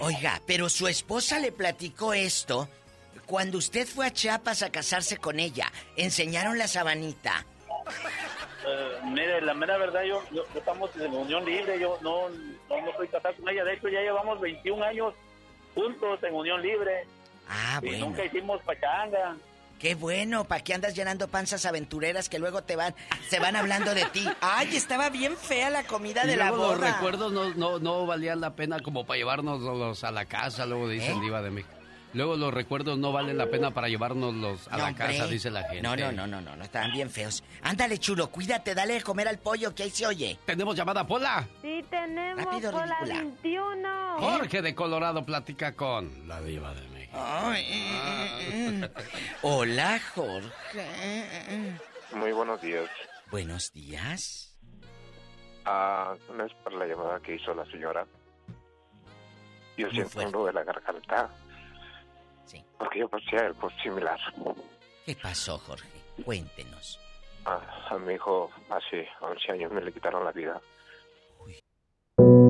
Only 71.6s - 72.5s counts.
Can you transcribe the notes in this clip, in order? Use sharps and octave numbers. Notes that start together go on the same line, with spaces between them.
B2 F#3 B3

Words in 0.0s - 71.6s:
Oiga, pero su esposa le platicó esto cuando usted fue a Chiapas a casarse con ella. Enseñaron la sabanita. Eh, mire, la mera verdad, yo, yo- yo estamos en unión libre, yo no, no, no estoy casado con ella, de hecho ya llevamos 21 años juntos en unión libre. Ah, y bueno. nunca hicimos pachanga. Qué bueno, ¿para qué andas llenando panzas aventureras que luego te van, se van hablando de ti? Ay, estaba bien fea la comida de la luego los boda. recuerdos no, no, no valían la pena como para llevárnoslos a la casa, luego dicen ¿Eh? Diva de México. Luego los recuerdos no valen la pena para llevárnoslos a No, la hombre. casa, dice la gente. No, no, no, no, no, no, estaban bien feos. Ándale, chulo, cuídate, dale de comer al pollo que ahí se oye. Tenemos llamada, Pola. Sí, tenemos Rápido, por la ridícula. 21. Jorge de Colorado platica con la Diva de México. Ay, mm, mm. Hola, Jorge. Muy buenos días. Buenos días. Ah, no es por la llamada que hizo la señora. Yo Muy siento fuerte. un de la garganta. Sí. Porque yo pasé algo similar. ¿Qué pasó, Jorge? Cuéntenos. Ah, a mi hijo hace 11 años me le quitaron la vida.